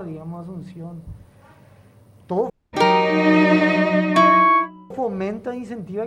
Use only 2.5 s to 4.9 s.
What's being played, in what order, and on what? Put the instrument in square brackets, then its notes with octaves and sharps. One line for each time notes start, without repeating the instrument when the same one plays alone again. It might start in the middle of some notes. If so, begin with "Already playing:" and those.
[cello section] F#3 D#4 D#5 [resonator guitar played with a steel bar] G4 A#4
[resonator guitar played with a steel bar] E4 [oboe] C#6